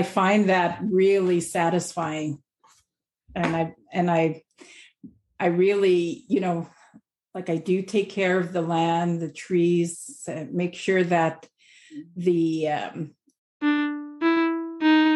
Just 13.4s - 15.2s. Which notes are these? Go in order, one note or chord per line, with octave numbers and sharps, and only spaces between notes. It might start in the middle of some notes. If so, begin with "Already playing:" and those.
D4
E4
D#4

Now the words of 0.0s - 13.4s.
find that really satisfying, and I and I I really you know like I do take care of the land, the trees, uh, make sure that the um,